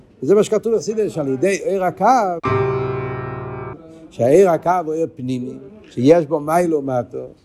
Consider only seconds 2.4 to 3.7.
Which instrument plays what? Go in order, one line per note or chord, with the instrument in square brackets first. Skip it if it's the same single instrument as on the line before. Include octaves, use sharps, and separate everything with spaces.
[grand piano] D1 C3 C6 D6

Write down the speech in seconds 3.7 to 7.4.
שהעיר הקו הוא עיר פנימי, שיש בו מיילו מטו,